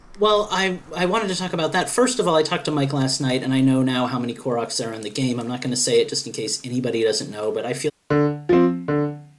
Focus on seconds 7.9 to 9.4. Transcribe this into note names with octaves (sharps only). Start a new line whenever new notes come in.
D3
F3 C4
D3